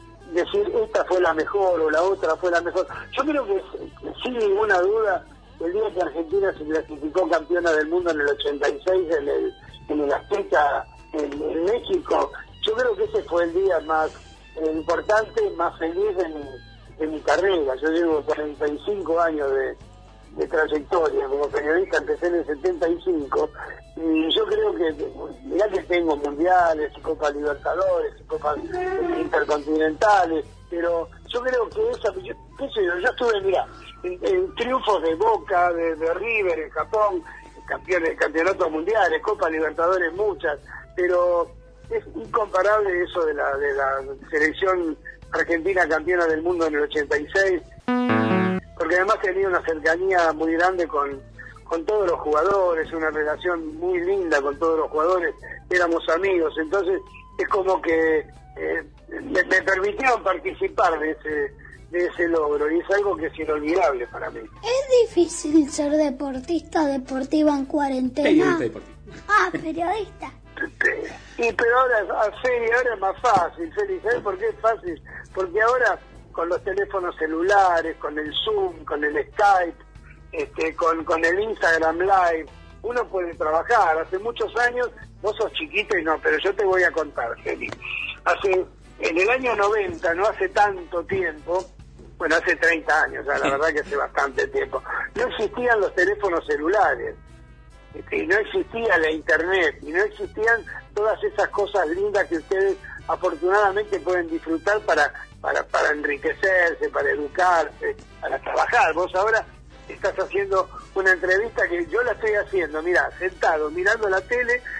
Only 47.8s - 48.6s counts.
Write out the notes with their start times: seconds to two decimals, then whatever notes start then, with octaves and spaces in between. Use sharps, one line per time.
47.88 B3
48.09 A2
48.30 F#3